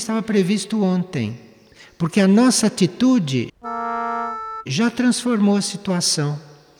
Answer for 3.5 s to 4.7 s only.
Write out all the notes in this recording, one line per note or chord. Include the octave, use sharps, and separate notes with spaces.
A#3 A4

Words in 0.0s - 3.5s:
estava previsto ontem, porque a nossa atitude